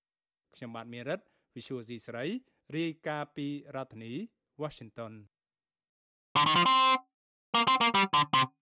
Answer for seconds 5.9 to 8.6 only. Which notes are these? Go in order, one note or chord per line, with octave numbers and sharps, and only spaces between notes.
D3
D#3
F3
C4
A#3
C4
A#3
G3
D3
C3